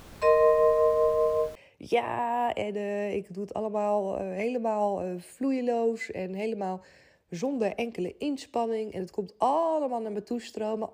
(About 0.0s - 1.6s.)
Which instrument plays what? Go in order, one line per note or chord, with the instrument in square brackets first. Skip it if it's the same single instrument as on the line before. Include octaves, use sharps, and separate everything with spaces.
[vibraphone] A#4 D#5 C6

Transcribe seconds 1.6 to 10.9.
Ja, en uh, ik doe het allemaal uh, helemaal uh, vloeieloos en helemaal zonder enkele inspanning. En het komt allemaal naar me toe stromen.